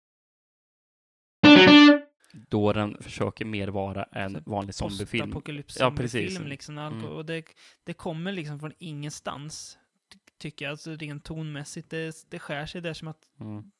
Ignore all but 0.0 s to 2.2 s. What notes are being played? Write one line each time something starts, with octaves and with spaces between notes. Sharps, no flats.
D4
F#3
D4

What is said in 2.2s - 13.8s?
Då den försöker mer vara en Så vanlig zombiefilm. Ja, precis. film liksom. Mm. Och det, det kommer liksom från ingenstans, ty- tycker jag. Alltså rent tonmässigt. Det, det skär sig där som att Mm.